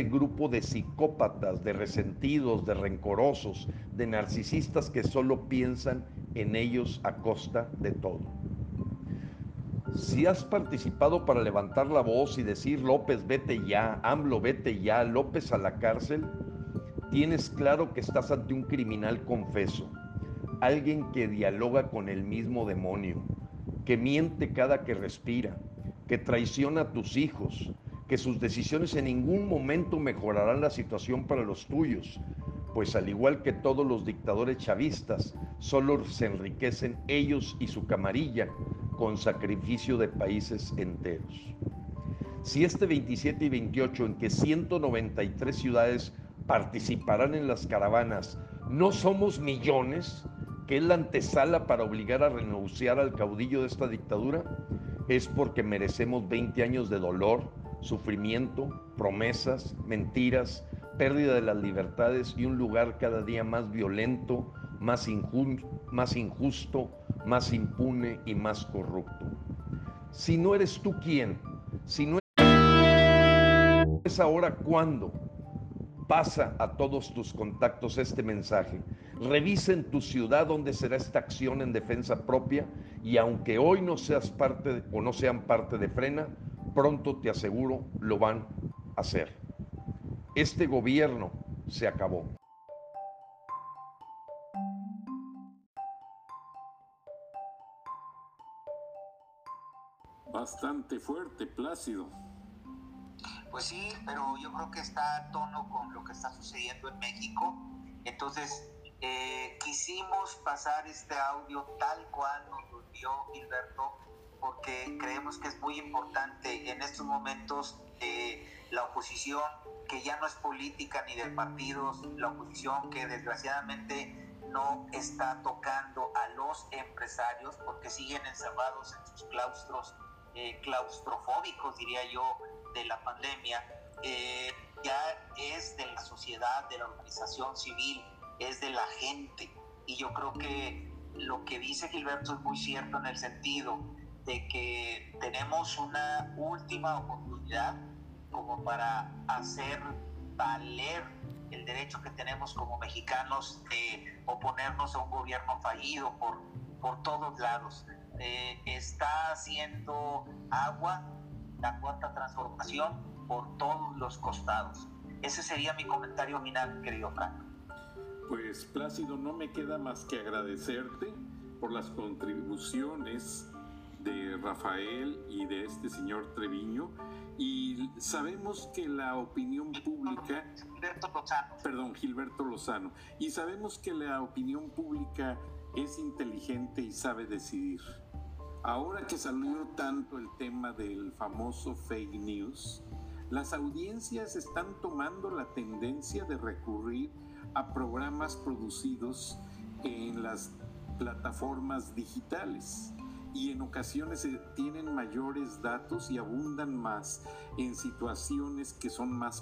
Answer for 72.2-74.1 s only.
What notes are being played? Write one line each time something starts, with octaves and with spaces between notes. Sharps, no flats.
D#2 D4 E4 E5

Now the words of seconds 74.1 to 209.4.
es ahora, ¿cuándo? Pasa a todos tus contactos este mensaje. Revisa en tu ciudad dónde será esta acción en defensa propia y aunque hoy no seas parte o no sean parte de Frena, pronto te aseguro lo van a hacer. Este gobierno se acabó. bastante fuerte, Plácido. Pues sí, pero yo creo que está a tono con lo que está sucediendo en México. Entonces, eh, quisimos pasar este audio tal cual nos lo dio Gilberto, porque creemos que es muy importante en estos momentos eh, la oposición, que ya no es política ni de partidos, la oposición que desgraciadamente no está tocando a los empresarios porque siguen encerrados en sus claustros eh, claustrofóbicos, diría yo, de la pandemia, eh, ya es de la sociedad, de la organización civil, es de la gente. Y yo creo que lo que dice Gilberto es muy cierto en el sentido de que tenemos una última oportunidad como para hacer valer el derecho que tenemos como mexicanos de oponernos a un gobierno fallido por, por todos lados. Eh, está haciendo agua la cuarta transformación por todos los costados. Ese sería mi comentario final, querido Frank. Pues Plácido, no me queda más que agradecerte por las contribuciones de Rafael y de este señor Treviño. Y sabemos que la opinión pública... Gilberto Lozano. Perdón, Gilberto Lozano. Y sabemos que la opinión pública es inteligente y sabe decidir. Ahora que salió tanto el tema del famoso fake news, las audiencias están tomando la tendencia de recurrir a programas producidos en las plataformas digitales y en ocasiones tienen mayores datos y abundan más en situaciones que son más